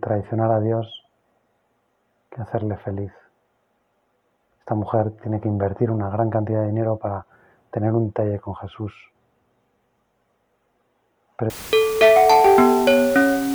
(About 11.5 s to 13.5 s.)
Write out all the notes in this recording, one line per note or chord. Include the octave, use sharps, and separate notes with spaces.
A4
A4 E5
F#5
F#5 A5
G4 G5
B3
C#5
C#4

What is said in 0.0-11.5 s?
traicionar a Dios que hacerle feliz. Esta mujer tiene que invertir una gran cantidad de dinero para tener un talle con Jesús. Pero